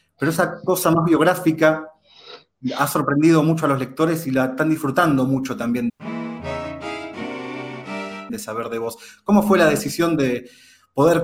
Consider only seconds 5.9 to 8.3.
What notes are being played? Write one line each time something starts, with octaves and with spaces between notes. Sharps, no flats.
E3 G#3 A#3 E4
E2 C#3 D#4 C#5 E5
D#4 E4 G#4 F5
C3 A#3 D4 F#4 A#4
G3 D4 G4 A#4 E5